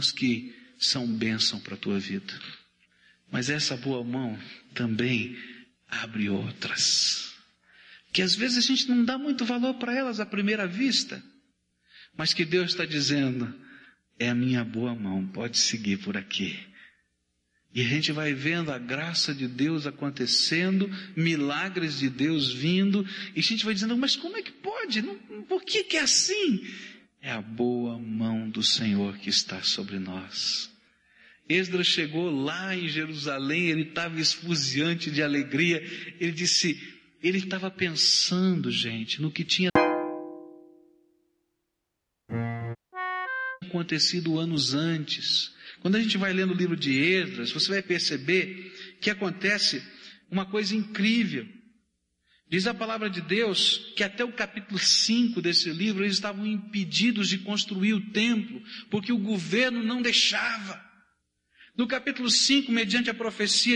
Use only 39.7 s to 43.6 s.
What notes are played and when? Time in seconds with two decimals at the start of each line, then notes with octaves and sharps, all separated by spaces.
39.75 D#4 F4 B4 G5 G#5 C6
42.31 A#2
42.95 F#4
43.26 C5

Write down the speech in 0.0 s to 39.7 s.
as que são bênção para a tua vida. Mas essa boa mão também abre outras. Que às vezes a gente não dá muito valor para elas à primeira vista. Mas que Deus está dizendo, é a minha boa mão, pode seguir por aqui. E a gente vai vendo a graça de Deus acontecendo, milagres de Deus vindo, e a gente vai dizendo, mas como é que pode? não, por que que é assim? É a boa mão do Senhor que está sobre nós. Esdras chegou lá em Jerusalém, ele estava esfuziante de alegria, ele disse, ele estava pensando, gente, no que tinha